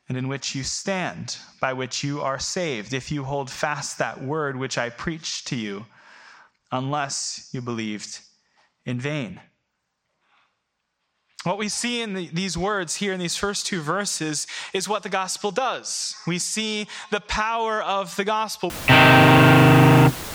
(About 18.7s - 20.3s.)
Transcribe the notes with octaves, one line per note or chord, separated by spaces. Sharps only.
C3 D#3